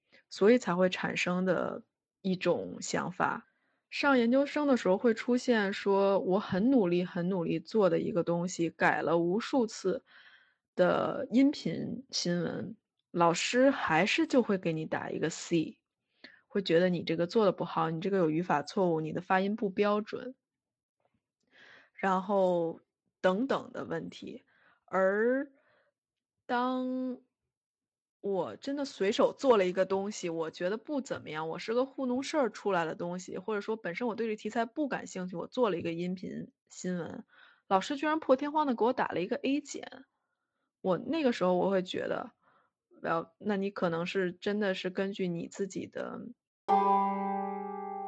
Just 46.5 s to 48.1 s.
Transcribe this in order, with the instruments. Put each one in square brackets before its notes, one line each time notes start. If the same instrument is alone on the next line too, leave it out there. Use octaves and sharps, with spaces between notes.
[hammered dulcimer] G3 G4 G#4 A5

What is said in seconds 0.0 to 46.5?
所以才会产生的一种想法。上研究生的时候会出现说我很努力很努力做的一个东西，改了无数次的音频新闻，老师还是就会给你打一个 C，会觉得你这个做的不好，你这个有语法错误，你的发音不标准，然后等等的问题，而。当我真的随手做了一个东西，我觉得不怎么样，我是个糊弄事儿出来的东西，或者说本身我对这题材不感兴趣，我做了一个音频新闻，老师居然破天荒的给我打了一个 A 减，我那个时候我会觉得，要那你可能是真的是根据你自己的